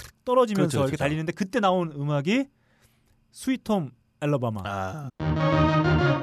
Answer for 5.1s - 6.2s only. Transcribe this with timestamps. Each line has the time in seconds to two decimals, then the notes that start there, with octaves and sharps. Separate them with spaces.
5.20 D#2
5.36 D#3 C#4
5.52 D#2 D#4
5.68 D#3
5.84 D#2 F4
5.98 C#3 F4
6.06 D#4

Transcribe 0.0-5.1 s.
떨어지면서 그렇죠, 이렇게 그렇죠. 달리는데 그때 나온 음악이 Sweet Home Alabama. 아.